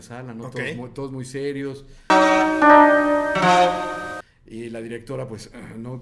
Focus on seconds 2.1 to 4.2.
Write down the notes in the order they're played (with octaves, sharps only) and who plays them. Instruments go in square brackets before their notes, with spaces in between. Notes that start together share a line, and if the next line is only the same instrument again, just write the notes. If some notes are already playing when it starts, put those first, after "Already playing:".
Already playing: [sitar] F#3 [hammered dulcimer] D#4
[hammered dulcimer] D4
D#4
[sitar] F#3
F3